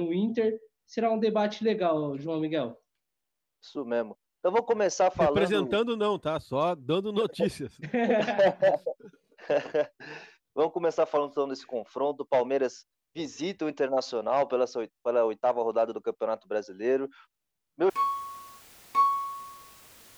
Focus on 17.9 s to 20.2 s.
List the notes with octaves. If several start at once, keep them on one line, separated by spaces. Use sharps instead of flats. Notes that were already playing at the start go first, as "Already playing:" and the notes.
C#6
C#6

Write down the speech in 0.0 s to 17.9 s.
o Inter. Será um debate legal, João Miguel. Isso mesmo. Então vou começar falando. Representando não, tá? Só dando notícias. Vamos começar falando então desse confronto. O Palmeiras visita o Internacional pela, pela oitava rodada do Campeonato Brasileiro. Meu